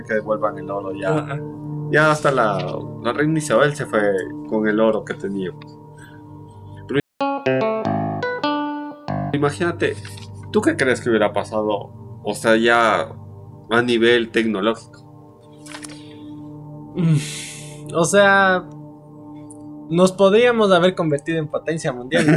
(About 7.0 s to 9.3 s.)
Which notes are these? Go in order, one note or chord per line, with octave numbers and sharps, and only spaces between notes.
C#4
C3
A3
G#1
B4
D4
G1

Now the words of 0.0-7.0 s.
que devuelvan el oro ya. Ya hasta la, la reina Isabel se fue con el oro que teníamos. Pero